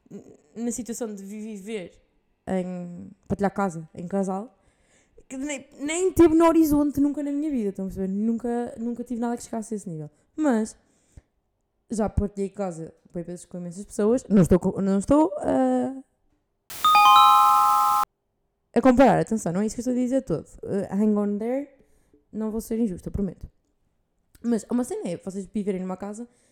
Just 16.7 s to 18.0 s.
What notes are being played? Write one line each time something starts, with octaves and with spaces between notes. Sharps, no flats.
D#6
G#5
C6
E6